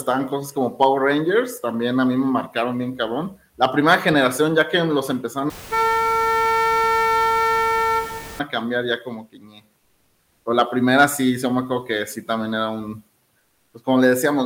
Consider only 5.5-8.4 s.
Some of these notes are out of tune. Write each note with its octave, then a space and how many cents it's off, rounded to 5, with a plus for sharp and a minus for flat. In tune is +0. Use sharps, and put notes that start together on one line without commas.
A4 +45